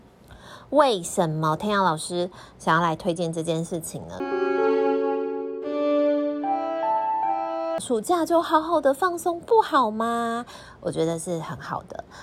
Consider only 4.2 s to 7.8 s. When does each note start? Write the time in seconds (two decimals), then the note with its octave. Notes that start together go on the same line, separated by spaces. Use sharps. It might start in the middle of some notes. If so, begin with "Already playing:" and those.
Already playing: C#4 F#4
4.32 G4
4.58 A4
5.64 D4
6.43 E4 G5
6.83 A5
7.23 E4 G5